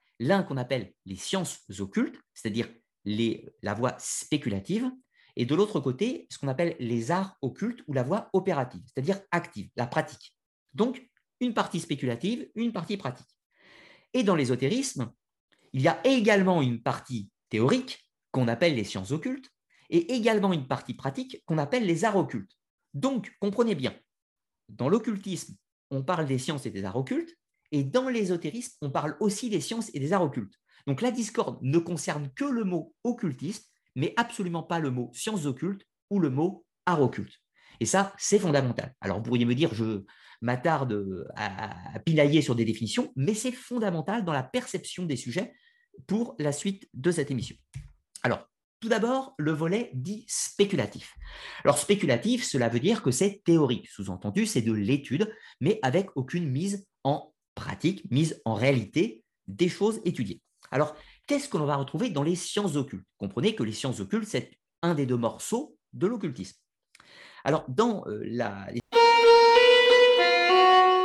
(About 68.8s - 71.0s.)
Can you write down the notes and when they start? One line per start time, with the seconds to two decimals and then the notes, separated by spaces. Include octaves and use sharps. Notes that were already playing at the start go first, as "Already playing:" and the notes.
68.93 A#4
69.24 A#4
69.55 B4
69.87 B4
70.19 F4
70.49 F#4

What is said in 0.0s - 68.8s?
L'un qu'on appelle les sciences occultes, c'est-à-dire la voie spéculative, et de l'autre côté, ce qu'on appelle les arts occultes ou la voie opérative, c'est-à-dire active, la pratique. Donc, une partie spéculative, une partie pratique. Et dans l'ésotérisme, il y a également une partie théorique qu'on appelle les sciences occultes et également une partie pratique qu'on appelle les arts occultes. Donc, comprenez bien, dans l'occultisme, on parle des sciences et des arts occultes, et dans l'ésotérisme, on parle aussi des sciences et des arts occultes. Donc la discorde ne concerne que le mot occultisme, mais absolument pas le mot sciences occultes ou le mot art occulte. Et ça, c'est fondamental. Alors, vous pourriez me dire, je m'attarde à, pinailler sur des définitions, mais c'est fondamental dans la perception des sujets pour la suite de cette émission. Alors, Tout d'abord, le volet dit spéculatif. Alors spéculatif, cela veut dire que c'est théorique. Sous-entendu, c'est de l'étude, mais avec aucune mise en pratique, mise en réalité des choses étudiées. Alors, qu'est-ce que l'on va retrouver dans les sciences occultes? Comprenez que les sciences occultes, c'est un des deux morceaux de l'occultisme. Alors, dans euh, les